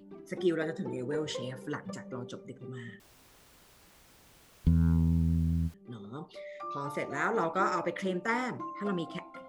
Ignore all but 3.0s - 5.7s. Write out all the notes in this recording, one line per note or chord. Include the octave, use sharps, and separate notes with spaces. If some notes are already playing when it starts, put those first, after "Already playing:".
E2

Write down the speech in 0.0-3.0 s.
สกิลเราจะถึงเลเวลเชฟหลังจากเราจบ dip มา